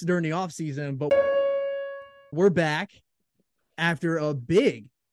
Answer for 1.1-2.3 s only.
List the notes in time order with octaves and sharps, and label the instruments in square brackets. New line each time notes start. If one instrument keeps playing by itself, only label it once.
[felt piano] C#5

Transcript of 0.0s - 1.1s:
during the off season, but